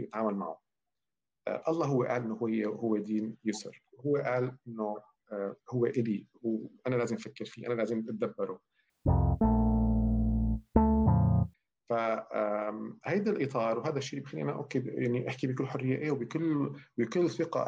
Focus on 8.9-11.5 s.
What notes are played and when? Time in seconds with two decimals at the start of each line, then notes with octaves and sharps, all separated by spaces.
9.06 C2 F2 C3
9.41 A#1 A3
10.75 C#2 A3
11.05 E2 A2 C#3 F3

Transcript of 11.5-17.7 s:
فهيدا الإطار وهذا الشيء اللي بخلينا أوكي يعني أحكي بكل حرية إيه وبكل بكل ثقة.